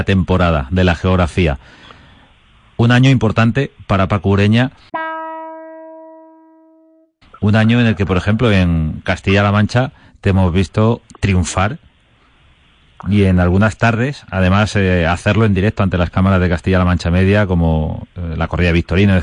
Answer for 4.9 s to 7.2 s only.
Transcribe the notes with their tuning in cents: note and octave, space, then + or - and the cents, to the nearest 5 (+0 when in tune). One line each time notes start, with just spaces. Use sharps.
E4 -45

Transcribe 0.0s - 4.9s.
temporada, de la geografía. Un año importante para Pacureña